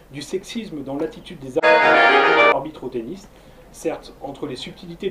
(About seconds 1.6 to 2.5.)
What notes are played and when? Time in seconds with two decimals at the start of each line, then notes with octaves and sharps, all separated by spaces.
1.62 E3 A#3 B3 B4 C#5 D#5
1.81 C#3 E3 F#3 B3 A#4 F5
1.94 C#4 F4 G4 A#4 D5 F5
2.09 C#4 D#4 G4 G#4
2.23 E3 F3 D#4 A#4
2.37 A#2 D5